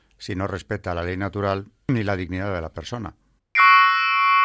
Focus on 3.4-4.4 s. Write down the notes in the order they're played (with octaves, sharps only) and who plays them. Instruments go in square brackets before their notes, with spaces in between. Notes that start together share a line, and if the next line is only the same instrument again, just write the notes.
[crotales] C#6 E6 F#6 A#6 C7 D7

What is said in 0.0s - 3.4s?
si no respeta la ley natural ni la dignidad de la persona.